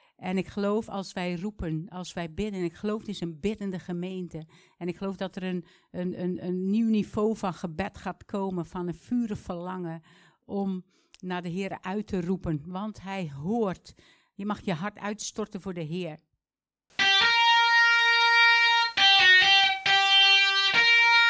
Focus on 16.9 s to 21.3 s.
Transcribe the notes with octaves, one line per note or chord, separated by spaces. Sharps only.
G4
A#4
G4
F#4
G4
G4
A#4